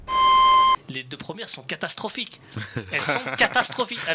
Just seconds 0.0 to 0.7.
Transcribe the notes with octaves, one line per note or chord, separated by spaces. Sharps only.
C6